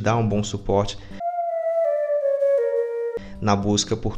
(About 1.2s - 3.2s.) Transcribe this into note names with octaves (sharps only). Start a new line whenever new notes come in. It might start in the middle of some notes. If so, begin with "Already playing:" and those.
Already playing: F5
E5
D5
C#5
C#5
A#4
A#4